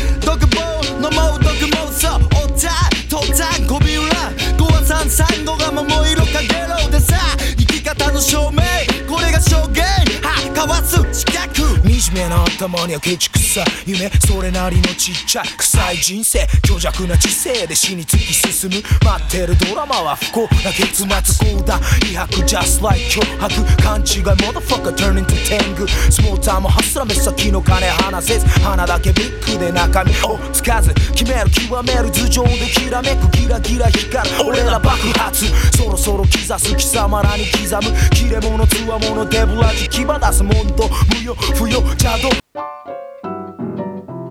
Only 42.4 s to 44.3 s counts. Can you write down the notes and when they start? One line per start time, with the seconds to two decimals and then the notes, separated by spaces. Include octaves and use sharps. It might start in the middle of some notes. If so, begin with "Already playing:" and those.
42.55 D5 F#5 A5 C6 D6
42.86 C5 C#5 F5
43.23 G2 F#3 E4 G4 F#5 E6
43.59 G2 B2 E3 G3 G#3
43.78 G1 G2 F#3 D5 A#5
44.08 C3 F3 E4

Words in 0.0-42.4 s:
独房飲もう毒妄想お茶とたんこび裏。五は三三五が桃色かゲロでさ。生き方の証明。惨面の頭にはケチくさ。夢それなりのちっちゃい臭い人生強弱な知性で死に突き進む。待ってるドラマは不幸な結末こうだ。威迫 just like 脅迫勘違い motherfucker turn into 天狗スモーターもハスラ目先の金離せず。花だけビッグで中身をつかず決める極める頭上できらめくギラギラ光る。俺ら爆発。そろそろ刻す貴様らに刻む切れ者つわものデブラジ牙出すもんと無用不要。邪道。